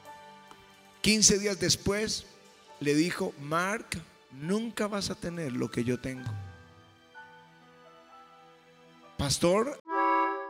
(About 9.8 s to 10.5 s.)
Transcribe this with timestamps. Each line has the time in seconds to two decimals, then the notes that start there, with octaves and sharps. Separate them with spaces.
9.88 E4
9.92 G4
9.96 C#5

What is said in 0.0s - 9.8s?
15 días después le dijo, Mark, nunca vas a tener lo que yo tengo. Pastor,